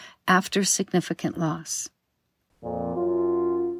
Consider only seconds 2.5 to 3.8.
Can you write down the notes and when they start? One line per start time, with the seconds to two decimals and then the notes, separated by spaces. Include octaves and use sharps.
2.63 F2 A#2
2.96 F#2 F4